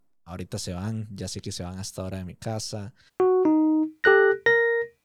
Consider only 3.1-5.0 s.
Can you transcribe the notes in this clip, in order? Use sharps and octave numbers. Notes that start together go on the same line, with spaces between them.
F#4
D#4
G4 A4 F#6 A#6
A#4 A#6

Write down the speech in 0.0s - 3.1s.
ahorita se van, ya sé que se van hasta ahora de mi casa,